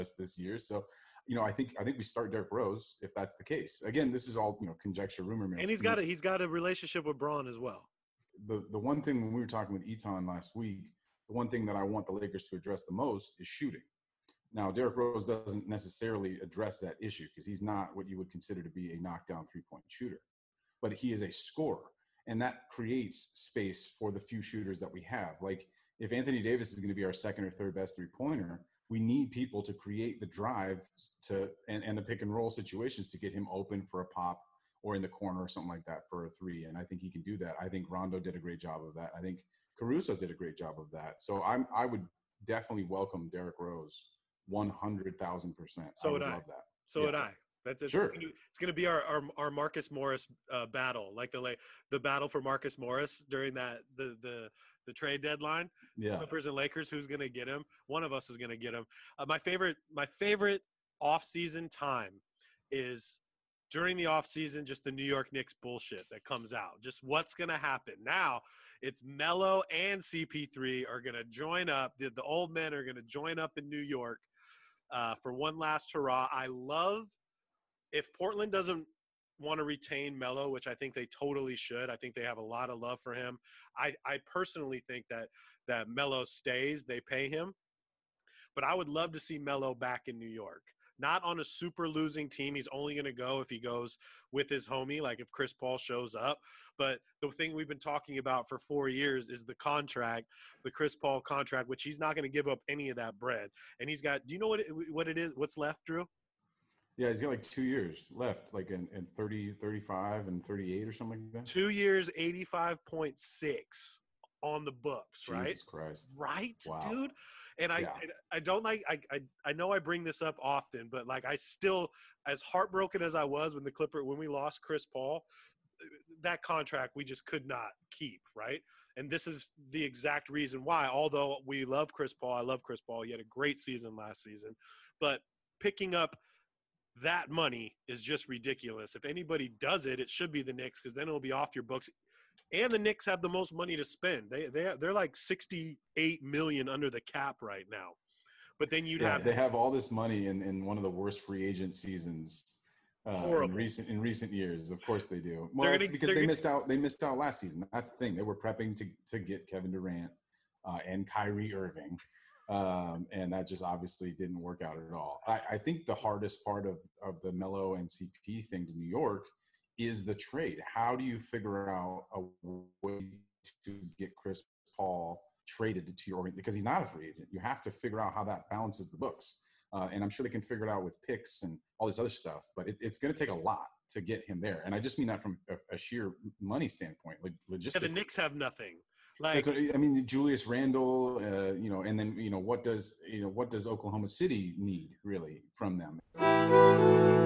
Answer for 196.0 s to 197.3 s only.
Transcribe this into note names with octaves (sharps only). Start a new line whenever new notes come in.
A2 E3 E4 G4
G4 B4
F#4 A4